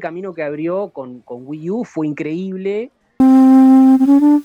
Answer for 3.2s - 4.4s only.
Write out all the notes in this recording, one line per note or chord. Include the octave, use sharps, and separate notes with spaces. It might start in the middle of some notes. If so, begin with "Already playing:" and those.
Already playing: C4
C4
C#4
D4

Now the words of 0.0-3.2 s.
camino que abrió con, Wii U fue increíble,